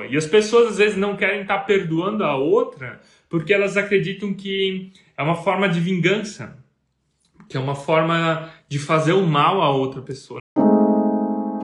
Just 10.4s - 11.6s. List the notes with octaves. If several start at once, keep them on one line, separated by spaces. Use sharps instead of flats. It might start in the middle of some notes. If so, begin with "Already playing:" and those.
G#3 A3 C4 D#4